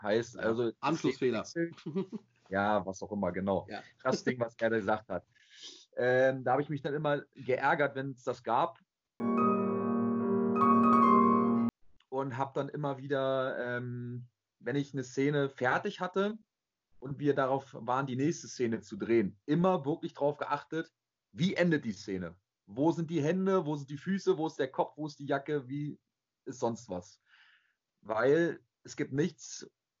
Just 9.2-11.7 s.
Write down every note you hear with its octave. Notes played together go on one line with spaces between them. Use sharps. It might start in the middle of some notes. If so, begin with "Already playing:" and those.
Already playing: A#2 G3 A#3 C#6
G3 A#3 D#6
A#2
G3 A#3
D#6
A#2 C#6
D#6
C#6
G3 A#3 C6
A#2